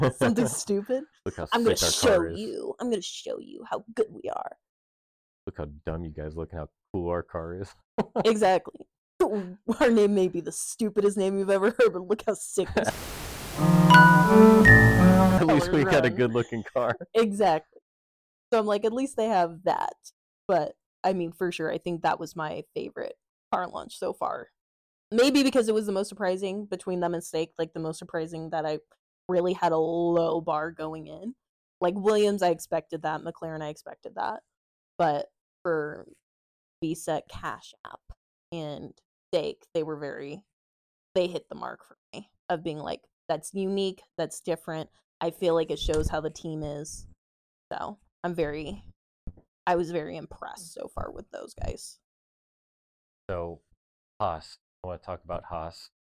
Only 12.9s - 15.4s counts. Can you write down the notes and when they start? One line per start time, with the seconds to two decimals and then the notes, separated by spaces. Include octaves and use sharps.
13.55 D#3 F3
13.90 B5 F#6
14.27 G3 A3
14.65 A1 A#2 A6 A#6
14.95 F#3